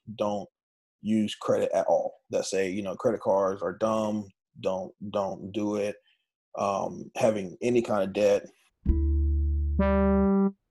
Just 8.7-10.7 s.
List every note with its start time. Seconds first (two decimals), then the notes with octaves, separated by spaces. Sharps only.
8.86 D2 E4
9.79 G3